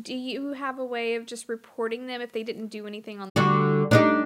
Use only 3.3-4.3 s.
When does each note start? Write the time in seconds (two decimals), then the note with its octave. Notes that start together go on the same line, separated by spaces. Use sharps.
3.36 D3 G3 F#4
3.91 D4 D#4 G4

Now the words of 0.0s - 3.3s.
do you have a way of just reporting them if they didn't do anything on